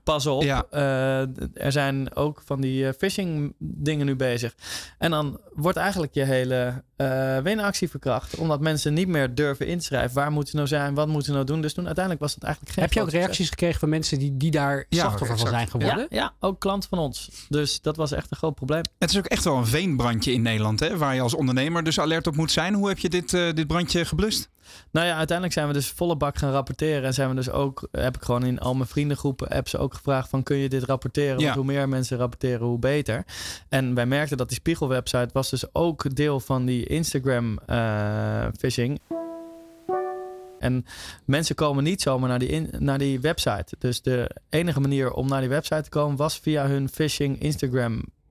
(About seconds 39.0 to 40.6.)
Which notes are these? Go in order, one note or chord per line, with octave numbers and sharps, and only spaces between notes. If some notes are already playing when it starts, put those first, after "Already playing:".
E4
F#4 D5